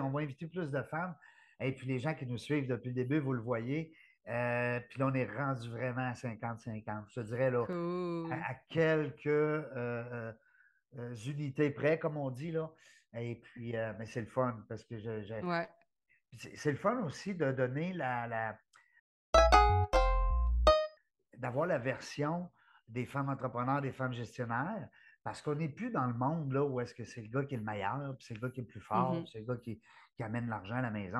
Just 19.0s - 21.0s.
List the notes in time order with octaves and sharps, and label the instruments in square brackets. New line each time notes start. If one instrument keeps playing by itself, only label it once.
[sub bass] A#1 [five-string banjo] E5 G#5
[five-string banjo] G#4 F#5
[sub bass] F#2
[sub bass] F1 [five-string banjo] C5 F5 G5
[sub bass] A#1
[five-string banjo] D#5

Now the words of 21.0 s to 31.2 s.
d'avoir la version des femmes entrepreneurs, des femmes gestionnaires, parce qu'on n'est plus dans le monde là, où est-ce que c'est le gars qui est le meilleur, puis c'est le gars qui est le plus fort, mm-hmm. c'est le gars qui, amène l'argent à la maison.